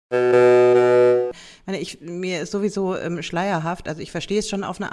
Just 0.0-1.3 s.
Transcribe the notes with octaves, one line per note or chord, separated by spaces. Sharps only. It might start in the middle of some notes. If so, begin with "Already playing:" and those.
B2
B2
B2